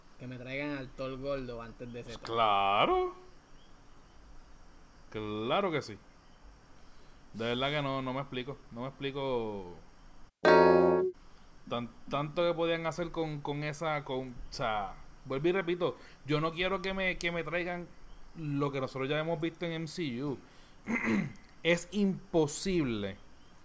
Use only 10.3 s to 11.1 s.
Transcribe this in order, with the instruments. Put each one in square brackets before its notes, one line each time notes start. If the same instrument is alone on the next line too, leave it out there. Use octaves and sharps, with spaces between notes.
[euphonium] F2 [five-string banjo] C#4 D#4 [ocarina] F#4 [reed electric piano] A4 D5 A#5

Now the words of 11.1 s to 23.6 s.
tan- tanto que podían hacer con, con esa... Con, o sea, vuelvo y repito. Yo no quiero que me, que me traigan lo que nosotros ya hemos visto en MCU. es imposible